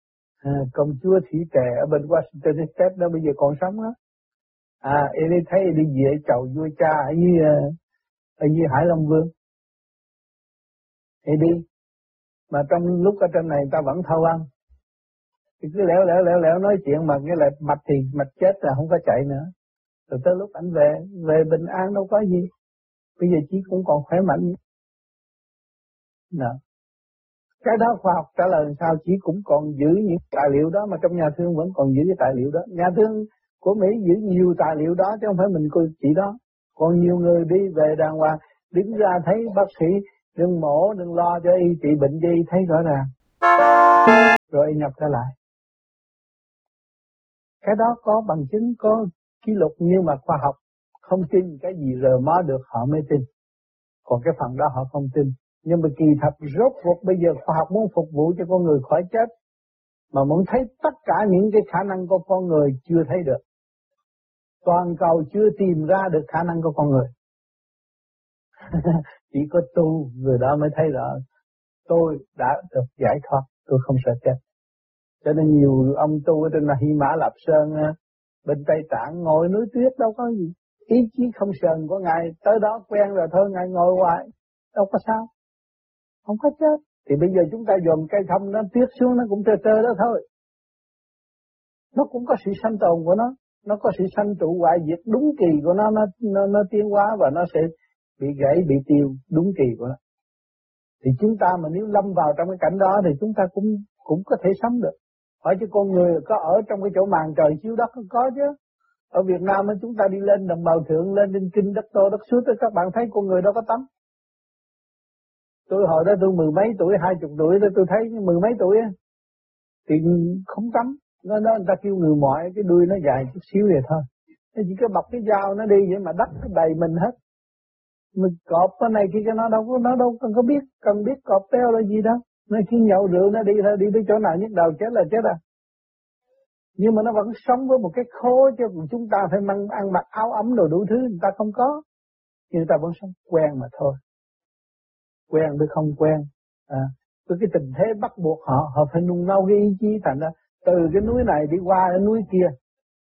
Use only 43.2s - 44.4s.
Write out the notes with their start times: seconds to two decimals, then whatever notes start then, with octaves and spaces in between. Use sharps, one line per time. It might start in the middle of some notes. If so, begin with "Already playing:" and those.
43.42 F4 A4 C#5
43.58 A#3 D4 F4 D5
44.07 A#3 A4 E5 F5 G#5 A5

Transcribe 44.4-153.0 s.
rồi y nhập trở lại cái đó có bằng chứng, có kỷ lục nhưng mà khoa học không tin cái gì rờ mó được, họ mới tin. Còn cái phần đó họ không tin. Nhưng mà kỳ thật, rốt cuộc bây giờ khoa học muốn phục vụ cho con người khỏi chết, mà muốn thấy tất cả những cái khả năng của con người chưa thấy được. Toàn cầu chưa tìm ra được khả năng của con người. Chỉ có tu, người đó mới thấy rõ. Tôi đã được giải thoát, tôi không sợ chết cho nên nhiều ông tu ở trên là Hy Mã Lạp Sơn bên Tây Tạng ngồi núi tuyết đâu có gì. Ý chí không sờn của ngài tới đó quen rồi thôi ngài ngồi hoài đâu có sao. Không có chết. Thì bây giờ chúng ta dồn cây thông nó tuyết xuống nó cũng trơ trơ đó thôi. Nó cũng có sự sanh tồn của nó. Nó có sự sanh trụ hoại diệt đúng kỳ của nó nó nó, nó tiến hóa và nó sẽ bị gãy bị tiêu đúng kỳ của nó. Thì chúng ta mà nếu lâm vào trong cái cảnh đó thì chúng ta cũng cũng có thể sống được hỏi chứ con người có ở trong cái chỗ màn trời chiếu đất có chứ. Ở Việt Nam chúng ta đi lên đồng bào thượng, lên đinh kinh đất tô đất suốt các bạn thấy con người đâu có tắm. Tôi hồi đó tôi mười mấy tuổi, hai chục tuổi đó, tôi thấy mười mấy tuổi thì không tắm. Nó nó, người ta kêu người mỏi cái đuôi nó dài chút xíu vậy thôi. Nó chỉ có bọc cái dao nó đi vậy mà đất nó đầy mình hết. Mình cọp cái này kia, cái nó đâu có, nó đâu cần có biết, cần biết cọp teo là gì đâu nó khi nhậu rượu nó đi thôi đi tới chỗ nào nhức đầu chết là chết à. Nhưng mà nó vẫn sống với một cái khô cho chúng ta phải mang ăn mặc áo ấm đồ đủ thứ người ta không có. Nhưng người ta vẫn sống quen mà thôi. Quen với không quen. À, với cái tình thế bắt buộc họ họ phải nung nấu cái ý chí thành ra từ cái núi này đi qua cái núi kia